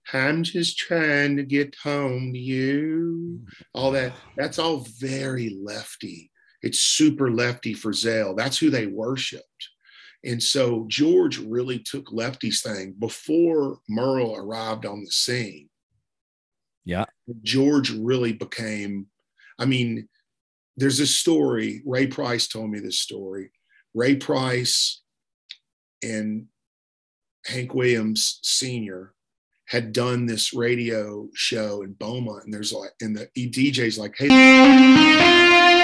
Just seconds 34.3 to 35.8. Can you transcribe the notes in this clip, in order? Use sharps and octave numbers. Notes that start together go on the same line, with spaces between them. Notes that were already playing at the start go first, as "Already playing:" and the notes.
Already playing: C4
C#4
C4
D#4
F4